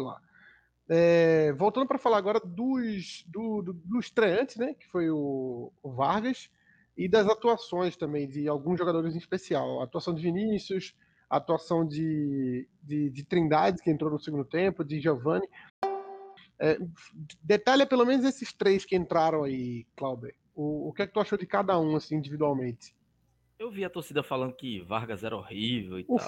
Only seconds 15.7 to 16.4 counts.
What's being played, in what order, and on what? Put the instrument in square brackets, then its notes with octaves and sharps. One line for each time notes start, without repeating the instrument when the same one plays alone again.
[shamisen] G4